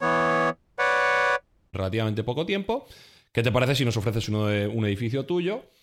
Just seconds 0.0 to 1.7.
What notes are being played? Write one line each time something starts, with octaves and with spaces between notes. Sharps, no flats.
E3 B3 C#5
B4 C#5 D5 F#5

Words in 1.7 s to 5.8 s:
relativamente poco tiempo, ¿qué te parece si nos ofreces uno de, un edificio tuyo